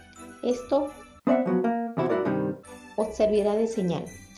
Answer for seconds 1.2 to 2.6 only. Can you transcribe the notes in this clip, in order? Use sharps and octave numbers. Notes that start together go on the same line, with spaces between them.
B3 C4 D5 E5 F#5
F3 F#3 B3
A#3
E2 C3 E4 F#4
G2 E4 F#4 A#4 D5
G2 C3 D#3 G3